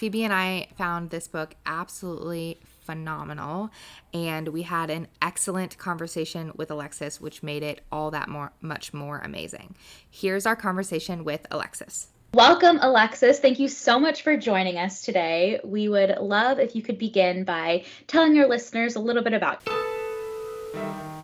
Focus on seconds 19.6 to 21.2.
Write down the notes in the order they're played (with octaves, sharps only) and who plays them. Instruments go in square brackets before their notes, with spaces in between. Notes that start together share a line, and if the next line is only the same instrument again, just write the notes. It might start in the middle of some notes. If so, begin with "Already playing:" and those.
[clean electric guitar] A4 A5 [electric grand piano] B4 D#6 E6
[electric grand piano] D#3 G3 E5
D#3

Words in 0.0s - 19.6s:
Phoebe and I found this book absolutely phenomenal and we had an excellent conversation with Alexis which made it all that more much more amazing. Here's our conversation with Alexis. Welcome, Alexis. Thank you so much for joining us today. We would love if you could begin by telling your listeners a little bit about